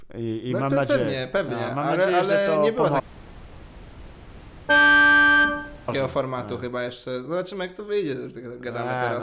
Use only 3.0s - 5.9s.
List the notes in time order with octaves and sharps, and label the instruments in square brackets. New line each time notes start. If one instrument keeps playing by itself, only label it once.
[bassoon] D4 [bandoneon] G6